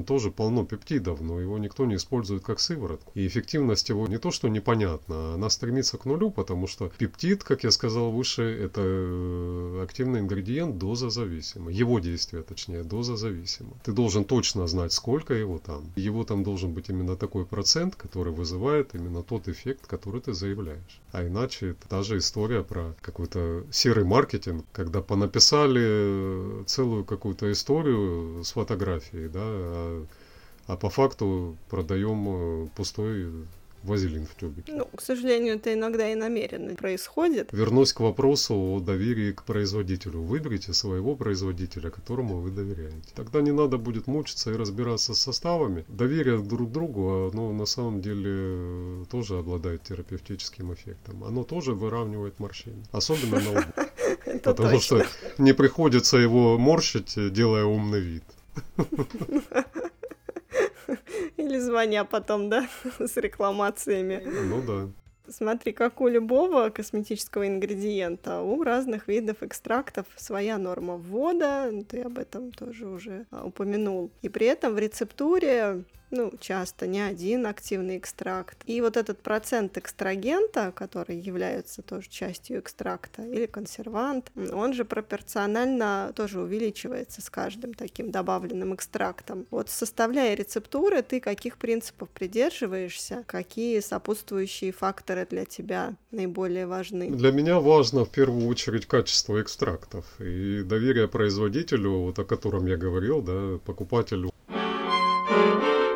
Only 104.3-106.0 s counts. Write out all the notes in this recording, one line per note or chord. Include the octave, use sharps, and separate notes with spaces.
F#3 A3 C#4 G4
F#3 C6
F#3 G#3 A3 A#4 D5
C4 D4 F#4 A4 A#4 C5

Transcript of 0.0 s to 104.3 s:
тоже полно пептидов, но его никто не использует как сыворотку. И эффективность его не то, что непонятна, она стремится к нулю, потому что пептид, как я сказал выше, это э, активный ингредиент дозозависимый. Его действие, точнее, дозозависимый зависимо. Ты должен точно знать, сколько его там. Его там должен быть именно такой процент, который вызывает именно тот эффект, который ты заявляешь. А иначе это та же история про какой-то серый маркетинг, когда понаписали целую какую-то историю с фотографией, да, а, а по факту продаем э, пустой вазелин в тюбике. Ну, к сожалению, это иногда и намеренно происходит. Вернусь к вопросу о доверии к производителю. Выберите своего производителя, которому вы доверяете. Тогда не надо будет мучиться и разбираться с составами. Доверие друг другу, оно на самом деле тоже обладает терапевтическим эффектом. Оно тоже выравнивает морщины. Особенно на лбу. Потому что не приходится его морщить, делая умный вид. Или звоня потом, да, с рекламациями. Ну да. Смотри, как у любого косметического ингредиента, у разных видов экстрактов своя норма ввода, ты об этом тоже уже а, упомянул. И при этом в рецептуре ну, часто не один активный экстракт. И вот этот процент экстрагента, который является тоже частью экстракта, или консервант, он же пропорционально тоже увеличивается с каждым таким добавленным экстрактом. Вот составляя рецептуры, ты каких принципов придерживаешься, какие сопутствующие факторы для тебя наиболее важны? Для меня важно в первую очередь качество экстрактов и доверие производителю, вот о котором я говорил, да, покупателю